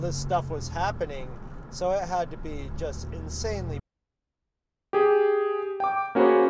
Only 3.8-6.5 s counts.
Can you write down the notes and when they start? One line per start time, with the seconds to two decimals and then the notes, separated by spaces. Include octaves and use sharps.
4.93 G4 G#4
5.80 G5 D6
6.15 A#3 C#4 F#4 G#4 C5 B5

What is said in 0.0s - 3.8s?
this stuff was happening so it had to be just insanely